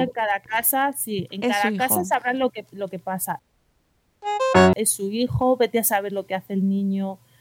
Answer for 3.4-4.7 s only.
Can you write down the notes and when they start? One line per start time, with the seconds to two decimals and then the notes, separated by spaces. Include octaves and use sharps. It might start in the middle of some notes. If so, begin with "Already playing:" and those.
4.25 G#4
4.39 C5
4.55 F#2 C#5 F#5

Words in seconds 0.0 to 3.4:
en cada casa, sí, en cada casa sabrán lo que, lo que pasa.